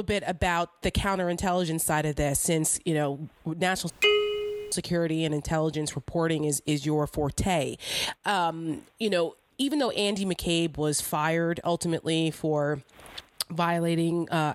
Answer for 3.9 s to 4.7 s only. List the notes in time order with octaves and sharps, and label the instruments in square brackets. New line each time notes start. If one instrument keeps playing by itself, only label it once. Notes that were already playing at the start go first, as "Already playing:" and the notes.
[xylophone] G#4 C7 D#7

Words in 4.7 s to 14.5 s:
security and intelligence reporting is, is your forte um, you know, even though Andy McCabe was fired ultimately for violating uh,